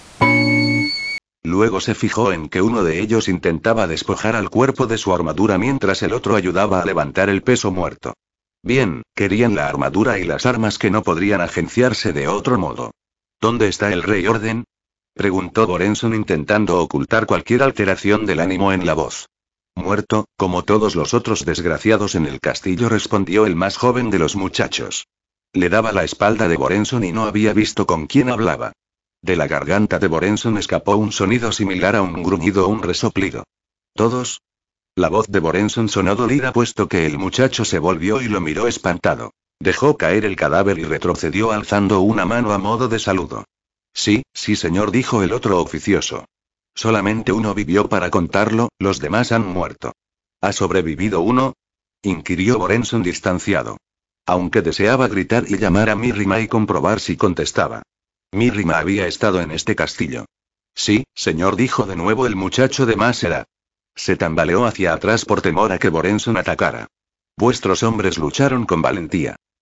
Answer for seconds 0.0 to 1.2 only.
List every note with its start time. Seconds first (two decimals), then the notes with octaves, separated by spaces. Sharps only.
0.21 A#2 C#4 D4 B5 C#7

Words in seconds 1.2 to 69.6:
Luego se fijó en que uno de ellos intentaba despojar al cuerpo de su armadura mientras el otro ayudaba a levantar el peso muerto. Bien, querían la armadura y las armas que no podrían agenciarse de otro modo. ¿Dónde está el rey orden? preguntó Borenson intentando ocultar cualquier alteración del ánimo en la voz. Muerto, como todos los otros desgraciados en el castillo, respondió el más joven de los muchachos. Le daba la espalda de Borenson y no había visto con quién hablaba. De la garganta de Borenson escapó un sonido similar a un gruñido o un resoplido. ¿Todos? La voz de Borenson sonó dolida puesto que el muchacho se volvió y lo miró espantado. Dejó caer el cadáver y retrocedió alzando una mano a modo de saludo. Sí, sí señor, dijo el otro oficioso. Solamente uno vivió para contarlo, los demás han muerto. ¿Ha sobrevivido uno? inquirió Borenson distanciado. Aunque deseaba gritar y llamar a Mirrima y comprobar si contestaba. Mirrima había estado en este castillo. Sí, señor, dijo de nuevo el muchacho de más edad. Se tambaleó hacia atrás por temor a que Borenson atacara. Vuestros hombres lucharon con valentía.